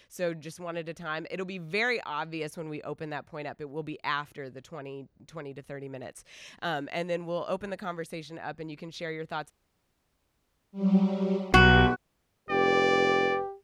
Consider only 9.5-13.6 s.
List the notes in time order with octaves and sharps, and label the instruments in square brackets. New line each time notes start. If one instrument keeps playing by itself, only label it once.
[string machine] F#3 G3
[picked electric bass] B1 [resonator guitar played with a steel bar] F#4 [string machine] G4
[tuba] F1 [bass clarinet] G4 [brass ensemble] B4 [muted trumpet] D5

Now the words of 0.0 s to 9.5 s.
So just one at a time. It'll be very obvious when we open that point up. It will be after the 20, 20 to 30 minutes. Um, and then we'll open the conversation up and you can share your thoughts.